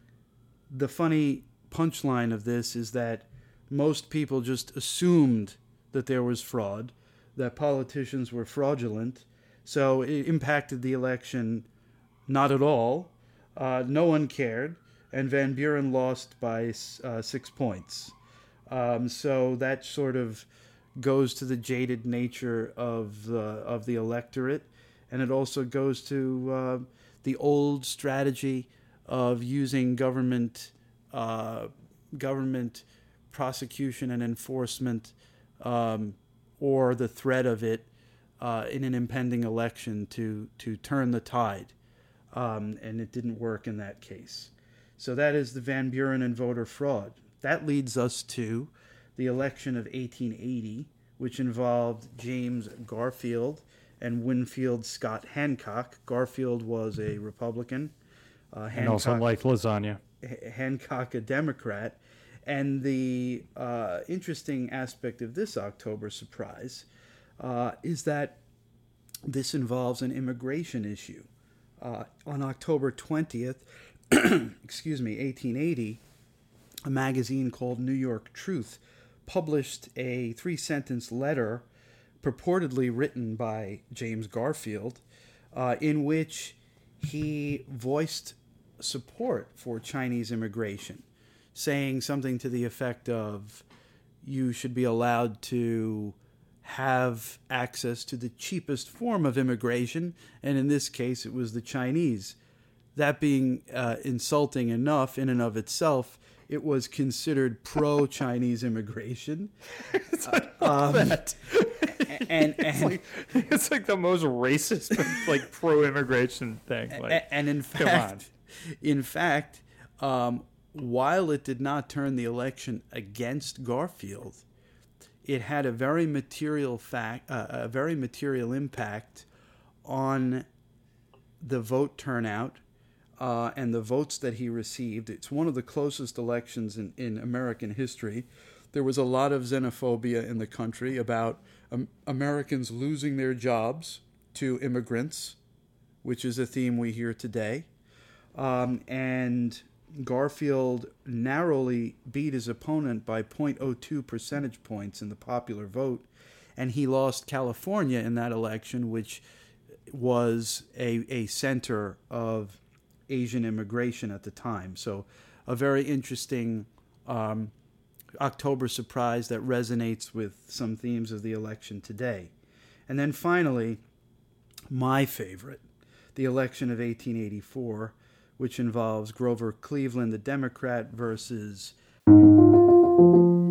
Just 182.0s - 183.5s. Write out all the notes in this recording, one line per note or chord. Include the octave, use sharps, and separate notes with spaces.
G#2
G#2
F4
F4
F4
F4
F3
F3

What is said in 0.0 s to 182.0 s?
the funny punchline of this is that most people just assumed that there was fraud, that politicians were fraudulent, so it impacted the election not at all. Uh, no one cared, and Van Buren lost by uh, six points. Um, so that sort of goes to the jaded nature of the of the electorate, and it also goes to uh, the old strategy of using government uh, government prosecution and enforcement, um, or the threat of it uh, in an impending election to to turn the tide, um, and it didn't work in that case. So that is the Van Buren and voter fraud. That leads us to the election of 1880, which involved James Garfield and Winfield Scott Hancock. Garfield was a Republican. Uh, and also liked lasagna. H- Hancock a Democrat. And the uh, interesting aspect of this October surprise uh, is that this involves an immigration issue. Uh, on October 20th, excuse me, 1880, a magazine called New York Truth published a three sentence letter purportedly written by James Garfield, uh, in which he voiced support for Chinese immigration, saying something to the effect of, you should be allowed to have access to the cheapest form of immigration, and in this case, it was the Chinese. That being uh, insulting enough in and of itself, it was considered pro Chinese immigration. um, that. And, and it's, like, it's like the most racist, like pro immigration thing. Like, and in fact, in fact, um, while it did not turn the election against Garfield, it had a very material fact, uh, a very material impact on the vote turnout uh, and the votes that he received. It's one of the closest elections in, in American history. There was a lot of xenophobia in the country about Americans losing their jobs to immigrants, which is a theme we hear today. Um, and Garfield narrowly beat his opponent by 0.02 percentage points in the popular vote, and he lost California in that election, which was a, a center of Asian immigration at the time. So, a very interesting um, October surprise that resonates with some themes of the election today. And then finally, my favorite, the election of 1884, which involves Grover Cleveland, the Democrat, versus